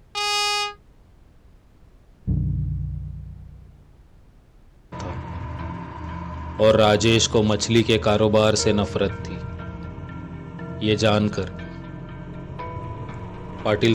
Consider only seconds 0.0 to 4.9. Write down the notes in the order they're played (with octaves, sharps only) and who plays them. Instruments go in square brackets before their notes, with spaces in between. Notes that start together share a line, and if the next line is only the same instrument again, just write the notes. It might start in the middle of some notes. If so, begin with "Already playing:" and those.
[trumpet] G#4
[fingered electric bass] B1 F#2 D3 D#3